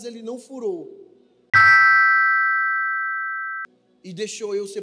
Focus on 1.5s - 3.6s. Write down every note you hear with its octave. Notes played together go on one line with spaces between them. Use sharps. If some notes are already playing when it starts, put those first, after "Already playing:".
E6 G6 B6